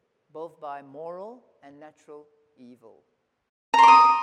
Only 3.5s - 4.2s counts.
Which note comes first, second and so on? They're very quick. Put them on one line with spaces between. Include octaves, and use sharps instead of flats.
A#5 C6 D6 D#6